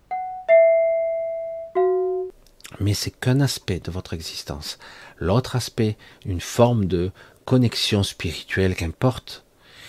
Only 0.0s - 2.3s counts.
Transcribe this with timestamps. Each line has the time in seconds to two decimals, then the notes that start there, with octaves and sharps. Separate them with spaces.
0.11 F#5
0.49 E5 C7
1.75 F#4 F5